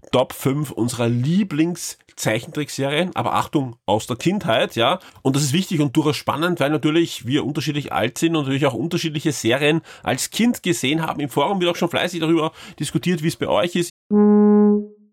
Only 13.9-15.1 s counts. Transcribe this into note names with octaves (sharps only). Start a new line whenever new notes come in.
G#3